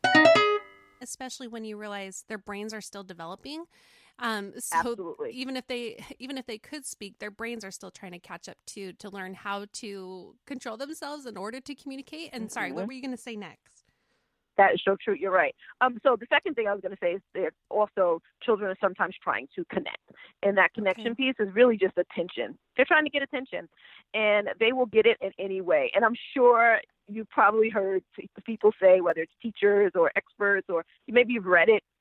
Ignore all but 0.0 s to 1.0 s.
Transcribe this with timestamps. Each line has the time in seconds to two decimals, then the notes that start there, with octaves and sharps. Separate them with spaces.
0.04 F#5
0.15 D#4
0.25 E5
0.35 G#4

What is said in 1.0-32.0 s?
Especially when you realize their brains are still developing. Um, so Absolutely. even if they even if they could speak, their brains are still trying to catch up to to learn how to control themselves in order to communicate. And mm-hmm. sorry, what mm-hmm. were you going to say next? That is so true. You're right. Um, so the second thing I was going to say is that also children are sometimes trying to connect, and that connection okay. piece is really just attention. They're trying to get attention, and they will get it in any way. And I'm sure you've probably heard people say, whether it's teachers or experts, or maybe you've read it.